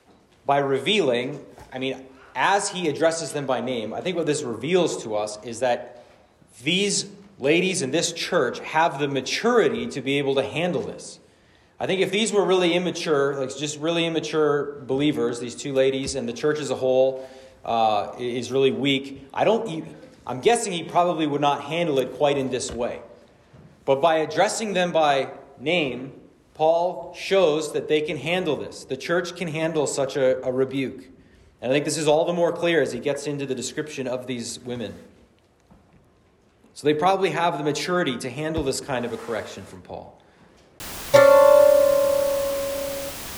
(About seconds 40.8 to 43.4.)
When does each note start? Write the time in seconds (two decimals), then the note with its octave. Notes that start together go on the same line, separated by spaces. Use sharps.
41.14 C#4 D4 C5 D5